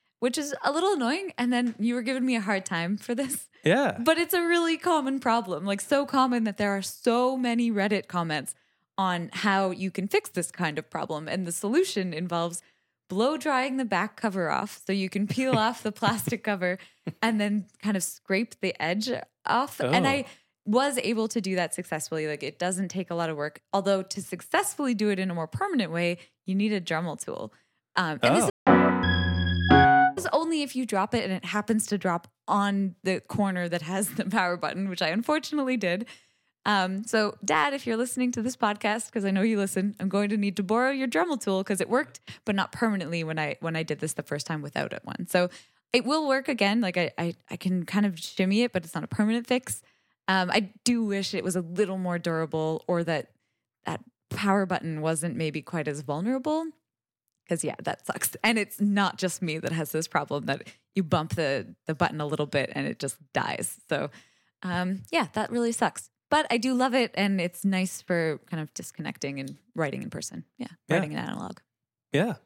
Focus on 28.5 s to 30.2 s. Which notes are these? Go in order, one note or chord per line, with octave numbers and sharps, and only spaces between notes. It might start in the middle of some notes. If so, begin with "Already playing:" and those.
F#2 F#3 B3 B4 D5 E5
F2 G#6
C#3 F#5